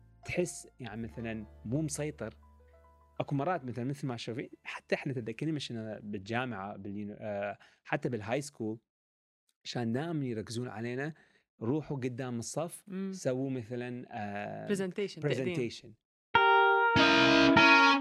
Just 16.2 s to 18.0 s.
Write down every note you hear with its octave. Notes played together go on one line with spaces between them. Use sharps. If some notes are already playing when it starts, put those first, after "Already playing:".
G4 A#4
C#4 E4 D#5
C#4 A#4